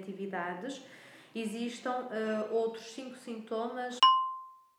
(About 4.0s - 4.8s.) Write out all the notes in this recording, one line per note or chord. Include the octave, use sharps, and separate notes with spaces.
C6